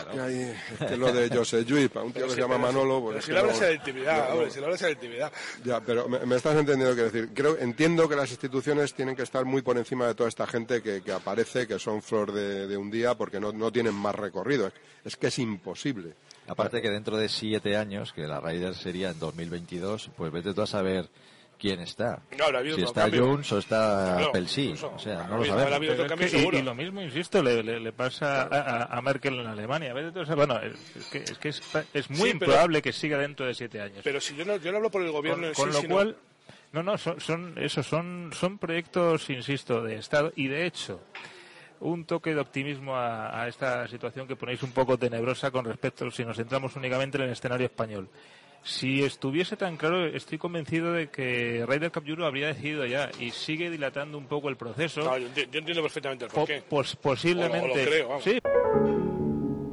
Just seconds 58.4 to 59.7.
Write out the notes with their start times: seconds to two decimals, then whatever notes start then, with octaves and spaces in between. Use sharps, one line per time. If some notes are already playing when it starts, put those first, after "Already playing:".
58.45 C#5
58.54 B4
58.64 A4
58.73 D2 G#4
58.96 F#3
59.19 D2
59.42 C#3